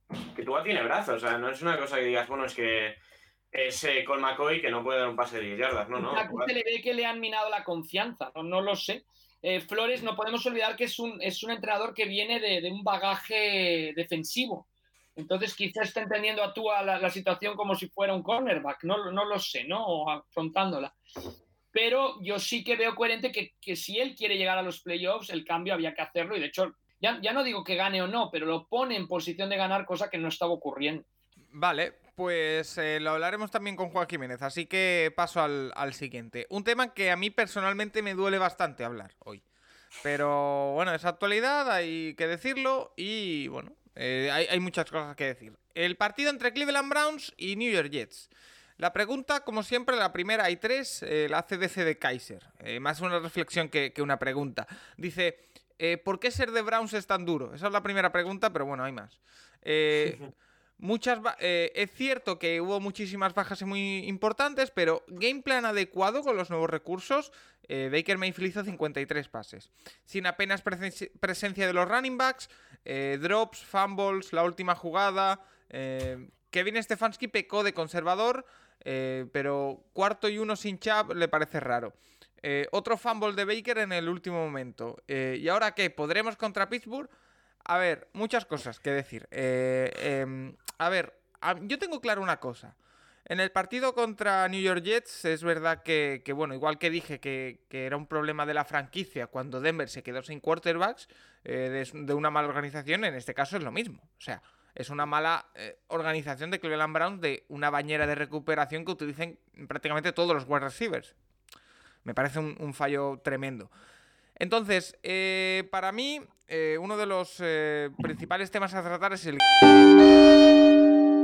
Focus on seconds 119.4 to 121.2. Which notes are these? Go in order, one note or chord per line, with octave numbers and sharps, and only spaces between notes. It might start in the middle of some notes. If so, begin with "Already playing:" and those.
Already playing: G5
D4 G4 D5
D#5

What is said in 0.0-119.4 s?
Que Tua tiene brazos, o sea, no es una cosa que digas, bueno, es que es eh, Col McCoy que no puede dar un pase de 10 yardas, no, no. Aquí se le ve que le han minado la confianza, no, no lo sé. Eh, Flores, no podemos olvidar que es un, es un entrenador que viene de, de un bagaje defensivo. Entonces, quizás está entendiendo a tú a la, la, situación como si fuera un cornerback. No, no lo sé, ¿no? O afrontándola. Pero yo sí que veo coherente que, que, si él quiere llegar a los playoffs, el cambio había que hacerlo. Y de hecho, ya, ya no digo que gane o no, pero lo pone en posición de ganar, cosa que no estaba ocurriendo. Vale, pues eh, lo hablaremos también con Juan Jiménez, así que paso al, al, siguiente. Un tema que a mí personalmente me duele bastante hablar hoy. Pero bueno, es actualidad, hay que decirlo y bueno, eh, hay, hay, muchas cosas que decir. El partido entre Cleveland Browns y New York Jets. La pregunta, como siempre, la primera hay tres, eh, la CDC de Kaiser. Más una reflexión que, que una pregunta. Dice, ¿por qué ser de Browns es tan duro? Esa es la primera pregunta, pero bueno, hay más. Muchas eh, es cierto que hubo muchísimas bajas muy importantes, pero game plan adecuado con los nuevos recursos. Eh, Baker Mayfield hizo 53 pases. Sin apenas presen presencia de los running backs, eh, drops, fumbles, la última jugada. Kevin Stefanski pecó de conservador, pero cuarto y uno sin Chap le parece raro. otro fumble de Baker en el último momento. ¿Y ahora qué? ¿Podremos contra Pittsburgh? A ver, muchas cosas que decir. Eh, a ver, yo tengo claro una cosa. En el partido contra New York Jets es verdad que, bueno, igual que dije que, era un problema de la franquicia cuando Denver se quedó sin quarterbacks, eh, de, una mala organización, en este caso es lo mismo. O sea, es una mala eh, organización de Cleveland Browns de una bañera de recuperación que utilicen prácticamente todos los wide receivers. Me parece un, un fallo tremendo. Entonces, eh, para mí, eh, uno de los eh, principales temas a tratar es el